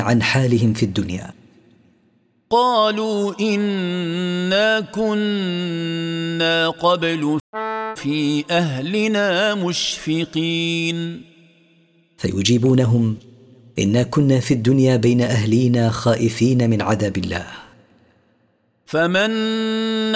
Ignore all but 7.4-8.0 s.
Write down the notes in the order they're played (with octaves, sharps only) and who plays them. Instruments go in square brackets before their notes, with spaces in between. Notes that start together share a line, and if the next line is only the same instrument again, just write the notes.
[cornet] A3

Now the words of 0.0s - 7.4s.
عن حالهم في الدنيا. قالوا إنا كنا قبل